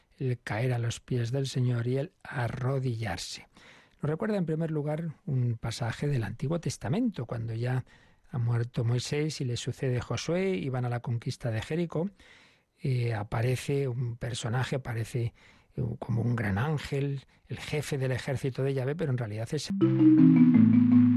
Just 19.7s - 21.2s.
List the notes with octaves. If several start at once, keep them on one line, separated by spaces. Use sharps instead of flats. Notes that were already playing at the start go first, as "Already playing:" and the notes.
Already playing: G3
C3 E4
D#4
E3 C4
B3
A2 A3
B3
A2 B3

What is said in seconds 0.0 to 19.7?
el caer a los pies del Señor y el arrodillarse. Nos recuerda en primer lugar un pasaje del Antiguo Testamento, cuando ya ha muerto Moisés y le sucede Josué y van a la conquista de Jericó. Eh, aparece un personaje, aparece eh, como un gran ángel, el jefe del ejército de Yahvé, pero en realidad es